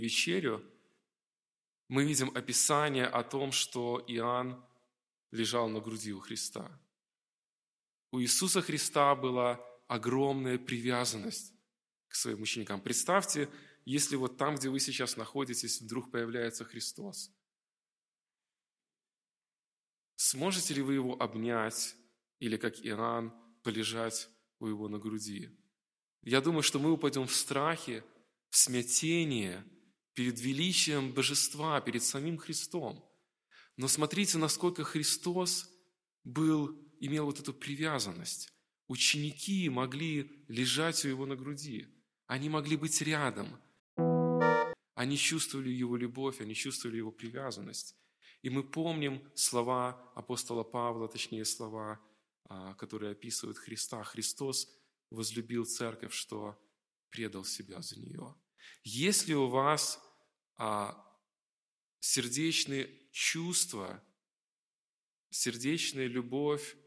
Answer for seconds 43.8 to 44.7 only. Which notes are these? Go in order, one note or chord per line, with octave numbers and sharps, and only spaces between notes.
E3 B3
A#4 D5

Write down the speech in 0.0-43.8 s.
вечерю, мы видим описание о том, что Иоанн лежал на груди у Христа. У Иисуса Христа была огромная привязанность к своим ученикам. Представьте, если вот там, где вы сейчас находитесь, вдруг появляется Христос. Сможете ли вы его обнять или, как Иоанн, полежать у его на груди? Я думаю, что мы упадем в страхе, в смятение перед величием божества, перед самим Христом. Но смотрите, насколько Христос был, имел вот эту привязанность. ученики могли лежать у его на груди. Они могли быть рядом.